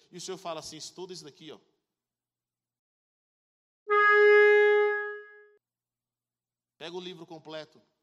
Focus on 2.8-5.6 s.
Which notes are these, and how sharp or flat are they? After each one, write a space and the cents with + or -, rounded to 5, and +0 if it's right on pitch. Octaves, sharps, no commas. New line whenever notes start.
G#4 +5